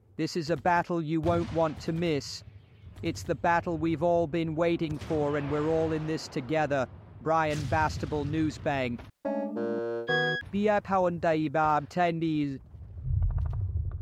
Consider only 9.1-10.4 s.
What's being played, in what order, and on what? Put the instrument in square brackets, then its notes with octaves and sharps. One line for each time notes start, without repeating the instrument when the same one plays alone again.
[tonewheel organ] G#3 A3 D4 [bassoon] C#4
[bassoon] A#2
[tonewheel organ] D#3 F#4 [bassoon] B3 [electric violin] G#6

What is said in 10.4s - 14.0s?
Bia Pawandaibab Tendies.